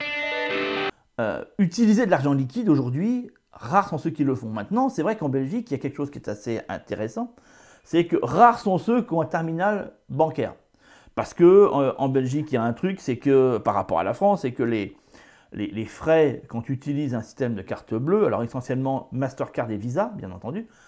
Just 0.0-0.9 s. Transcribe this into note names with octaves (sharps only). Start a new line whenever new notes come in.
D4 D5
D#5 A#6
B4
A3 C4 D4 G4
D3 F#3 G5 G6